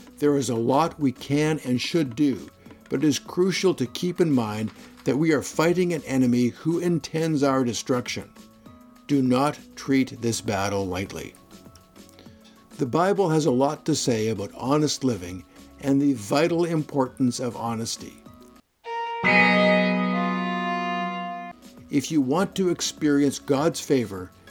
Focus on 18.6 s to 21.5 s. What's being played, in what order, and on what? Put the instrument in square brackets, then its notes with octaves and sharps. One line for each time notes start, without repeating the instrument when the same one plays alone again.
[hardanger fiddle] A#4
[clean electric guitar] F#3 B3 [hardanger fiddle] G#4 D#5
[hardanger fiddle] F4